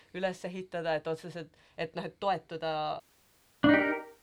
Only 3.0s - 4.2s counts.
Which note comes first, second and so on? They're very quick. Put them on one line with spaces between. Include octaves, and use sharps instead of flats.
D4 D#4 G4 A#4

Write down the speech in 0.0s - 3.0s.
üles ehitada, et otseselt, et noh, et toetuda